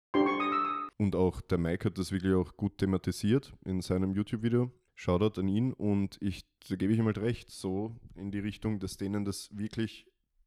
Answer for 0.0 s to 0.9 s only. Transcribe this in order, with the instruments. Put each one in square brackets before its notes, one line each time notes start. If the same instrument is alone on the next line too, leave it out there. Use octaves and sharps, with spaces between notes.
[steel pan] D4 G4 C5 C6
C#6
D#6
E6
D#6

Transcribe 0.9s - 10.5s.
Und auch der Mike hat das wirklich auch gut thematisiert in seinem YouTube-Video. Shoutout an ihn und ich, da gebe ich ihm halt recht, so in die Richtung, dass denen das wirklich